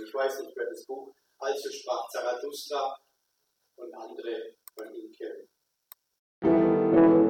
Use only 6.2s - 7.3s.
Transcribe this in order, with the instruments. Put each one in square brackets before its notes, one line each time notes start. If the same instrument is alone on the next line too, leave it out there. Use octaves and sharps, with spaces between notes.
[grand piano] D#3 G3 B3 E4 A4 [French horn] E3
[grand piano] B2 G#3 C#4 F#4 A4 [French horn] E3